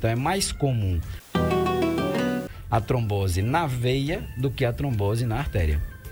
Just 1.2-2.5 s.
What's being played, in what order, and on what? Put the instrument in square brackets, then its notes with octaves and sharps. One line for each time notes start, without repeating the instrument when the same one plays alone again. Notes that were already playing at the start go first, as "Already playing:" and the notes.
[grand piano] E2 B2 G3 B3 [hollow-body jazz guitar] G4
[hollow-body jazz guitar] F#4
F#4
E4
[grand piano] D3 F#3 C#4 [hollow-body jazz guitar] G4
[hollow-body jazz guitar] A#3
B3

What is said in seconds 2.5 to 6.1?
a trombose na veia do que a trombose na artéria.